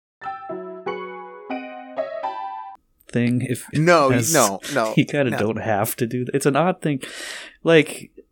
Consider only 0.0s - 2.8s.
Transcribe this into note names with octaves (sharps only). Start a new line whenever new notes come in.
G5 E6 A6
F#3 E4
F#3 G#4 B4 C#6 C#7 F#7
C4 D#5 F#5 D7 D#7
C#5 D#5 E5
G5 A5 B5